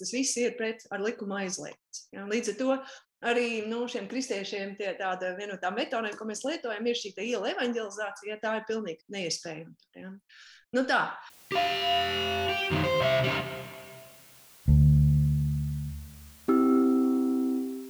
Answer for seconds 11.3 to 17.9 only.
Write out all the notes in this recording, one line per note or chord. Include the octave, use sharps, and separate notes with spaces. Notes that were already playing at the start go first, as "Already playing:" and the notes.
G4 F5
G4
F#2 D#3
C5
C2 E5
G3 C#4
D2
C4 E4 G4 E6